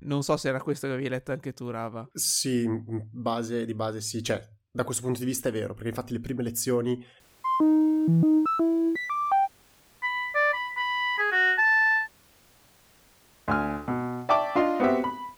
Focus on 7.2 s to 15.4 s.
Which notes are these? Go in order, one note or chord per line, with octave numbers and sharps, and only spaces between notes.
C6
D#4
E3
D#4
E6
E4
B6
D6
G5
B5
D5
B5
B5
G#4
F#4
A5
D2 G#5 F6
B2
D5 E5 G5 A5 C#6 D6
D4 F4 D#5 C6
B3 C4 F#4 G4 E5
B5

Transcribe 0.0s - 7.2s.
Non so se era questo che avevi letto anche tu, Rava. Sì, base, di base sì, cioè da questo punto di vista è vero, perché infatti le prime lezioni